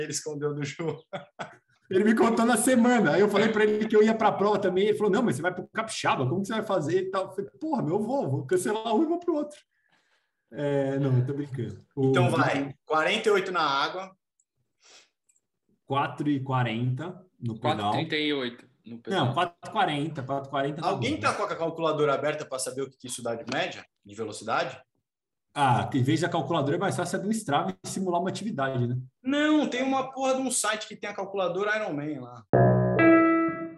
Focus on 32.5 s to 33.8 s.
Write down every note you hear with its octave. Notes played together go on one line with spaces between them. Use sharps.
B1
E4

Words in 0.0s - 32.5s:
ele escondeu do jogo. Ele me contou na semana. Aí eu falei para ele que eu ia para a prova também. Ele falou: Não, mas você vai para o Capixaba, como que você vai fazer? E tal. Eu falei: Porra, meu, eu vou, vou cancelar um e vou para o outro. É, não, tô brincando. O, então vai, 48 na água. 4 e 40 no pedal. 4,38 no pedal. Não, 4,40, 4,40. Tá Alguém tá com a calculadora aberta para saber o que isso dá de média, de velocidade? Ah, em vez da calculadora é mais fácil do Strava e simular uma atividade, né? Não, tem uma porra de um site que tem a calculadora Ironman lá.